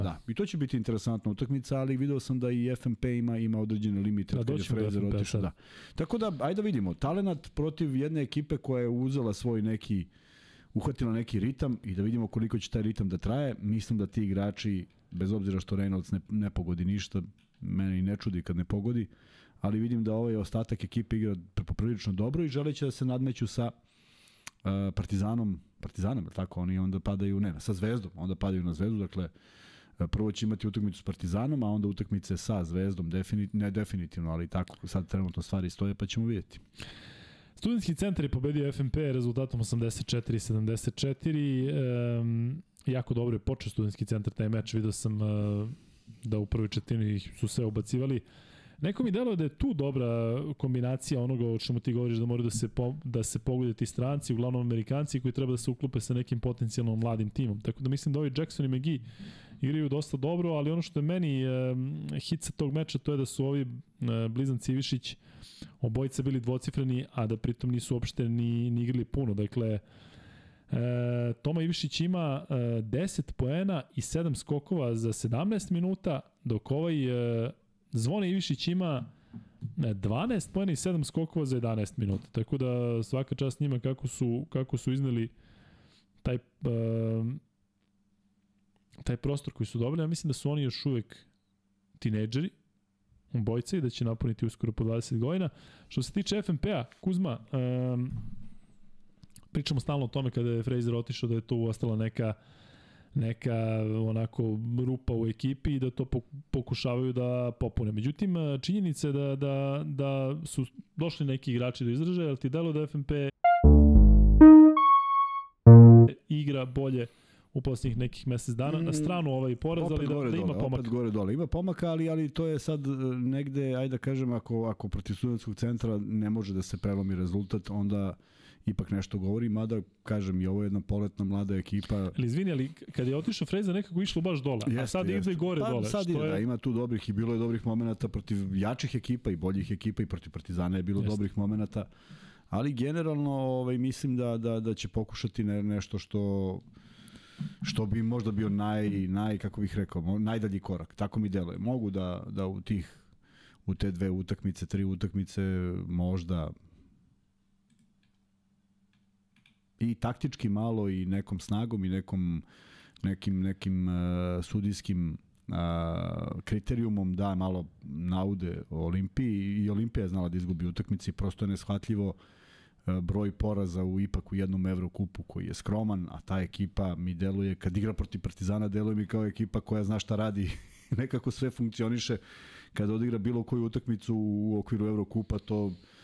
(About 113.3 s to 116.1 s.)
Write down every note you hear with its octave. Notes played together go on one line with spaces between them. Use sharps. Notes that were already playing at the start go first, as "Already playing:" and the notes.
F5
D2
G#1
D#4
C#6
A#2